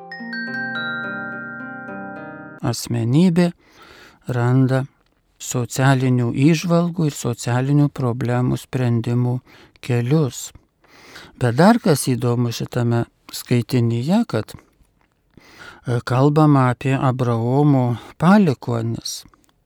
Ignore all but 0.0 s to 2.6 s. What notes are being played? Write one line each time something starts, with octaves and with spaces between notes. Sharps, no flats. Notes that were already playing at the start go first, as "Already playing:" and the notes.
Already playing: F3 G4
A#6
A#3
G6
C3
G6
D#3 F6
G2
G2
C4
G2
D#3